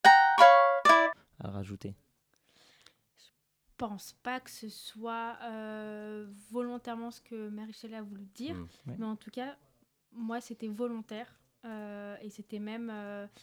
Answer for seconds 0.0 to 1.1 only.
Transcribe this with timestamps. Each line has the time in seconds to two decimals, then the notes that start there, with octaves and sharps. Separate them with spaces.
0.04 F#5 G5 A#5
0.38 C#5 F5 B5 C#6
0.85 E4 D5